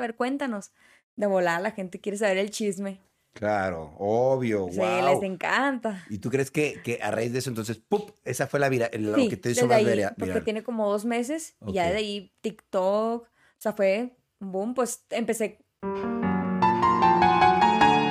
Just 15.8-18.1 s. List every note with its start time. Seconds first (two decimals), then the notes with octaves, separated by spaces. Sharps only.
15.83 G3
16.03 A#3
16.23 F#2
16.43 F#2
16.62 A#2 A5 B5
16.82 A#3 A#5 C6
17.02 F3 G5 A5
17.22 F3 F#5 G#5
17.41 F#3 F#5 G#5
17.61 A3 G#5 A#5
17.81 D3 G#5 A#5